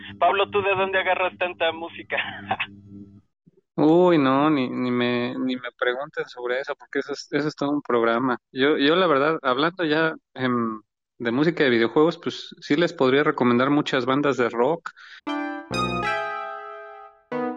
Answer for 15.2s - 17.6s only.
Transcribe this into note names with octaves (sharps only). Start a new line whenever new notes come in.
D4 E4 G5
B1 F3 D#6
G#4 E5 G5
D#3 B3